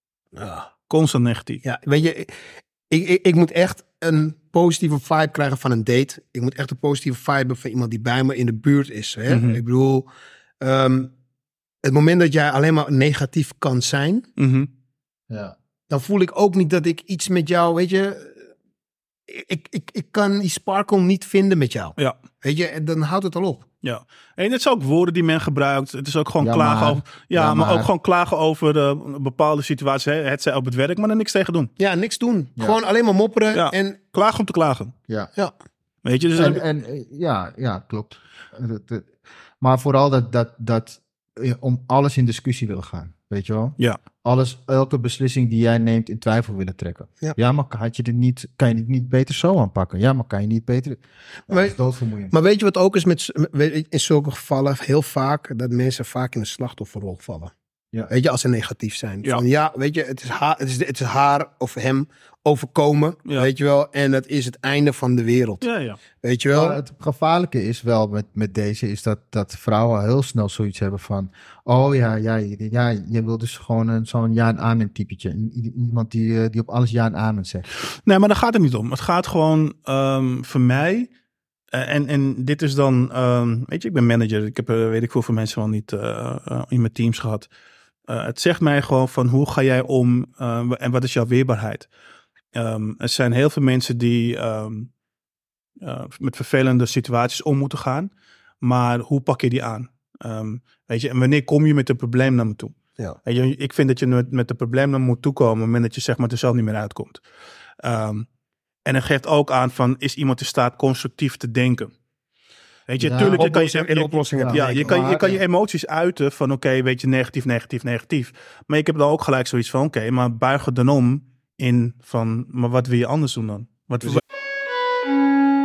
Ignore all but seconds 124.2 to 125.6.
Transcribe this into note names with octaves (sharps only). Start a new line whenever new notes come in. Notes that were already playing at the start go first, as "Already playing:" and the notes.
C#5
B4
C#4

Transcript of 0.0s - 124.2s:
Ja. Constant negatief. Ja, weet je, ik, ik, ik moet echt een positieve vibe krijgen van een date. Ik moet echt een positieve vibe hebben van iemand die bij me in de buurt is. Hè? Mhm. Ik bedoel, ehm, het moment dat jij alleen maar negatief kan zijn, Mhm. Ja. dan voel ik ook niet dat ik iets met jou, weet je, ik, ik, ik kan die sparkle niet vinden met jou. Ja. Weet je, en dan houdt het al op. Ja, en het zijn ook woorden die men gebruikt. Het is ook gewoon Ja, klagen maar. over. Ja, Ja, maar, maar. ook gewoon klagen over eh, bepaalde situaties. hè. Het zij op het werk, maar er niks tegen doen. Ja, niks doen. Ja. Gewoon alleen maar mopperen. Ja. En Klagen om te klagen. Ja. ja, Weet je, dus En, en eh, ja, ja, klopt. Eh, Maar vooral dat, dat, dat je om alles in discussie willen gaan. Weet je wel? Ja. Alles, elke beslissing die jij neemt in twijfel willen trekken. Ja. maar had je dit niet, kan je dit niet beter zo aanpakken? Ja, maar kan je niet beter... Maar- dat is doodvermoeiend. Maar weet je wat ook is met, in zulke gevallen heel vaak dat mensen vaak in de slachtofferrol vallen. Ja. Weet je, als ze negatief zijn. Ja. Van ja, weet je, het is, haar, het, is, het is haar of hem overkomen. Ja. Weet je wel, en dat is het einde van de wereld. ja, ja. Weet je wel? Maar het gevaarlijke is wel met, met deze, is dat, dat vrouwen heel snel zoiets hebben van, oh ja, ja, ja je wil dus gewoon een, zo'n ja en amen typetje. Iemand die, eh, die op alles ja en amen zegt. Nee, maar daar gaat het niet om. Het gaat gewoon ehm, voor mij. eh, en, en dit is dan, ehm, weet je, ik ben manager. Ik heb, eh, weet ik veel, voor mensen wel niet in mijn teams gehad. Eh, het zegt mij gewoon van hoe ga jij om eh, en wat is jouw weerbaarheid? Ehm, er zijn heel veel mensen die ehm, eh, met vervelende situaties om moeten gaan. Maar hoe pak je die aan? Ehm, weet je, en wanneer kom je met een probleem naar me toe? Ja. Weet je, ik vind dat je met, met een probleem naar me moet toekomen op het moment dat je zeg maar er zelf niet meer uitkomt. En het geeft ook aan van, is iemand in staat constructief te denken? Weet je, Ja, tuurlijk, je kan je, in oplossingen ja, je kan, je kan je emoties uiten van, oké, weet je, negatief, negatief, negatief. Maar ik heb dan ook gelijk zoiets van, oké, maar buig het dan om in van, maar wat wil je anders doen dan? Wat, Precies.